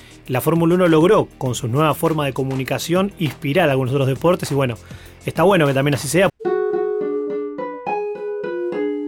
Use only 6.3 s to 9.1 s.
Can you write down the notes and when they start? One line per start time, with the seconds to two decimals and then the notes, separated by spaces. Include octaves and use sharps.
6.40 A4
6.45 F#4 G#4
6.73 F#4
7.01 D4
7.30 D4
7.58 B4
7.87 G#4 G#5
8.15 G#4 B4
8.43 F4 B4
8.72 D4 G#4